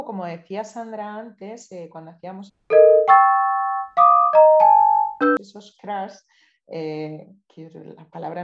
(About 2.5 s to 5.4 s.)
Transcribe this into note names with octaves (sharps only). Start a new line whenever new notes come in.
A4 A#4 D#5
G5 C#6 E6 A6
F5 D6 D#6
D#5 A#5
G#5 A5
D4 B4 E6 G6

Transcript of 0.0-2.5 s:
como decía Sandra antes, eh, cuando hacíamos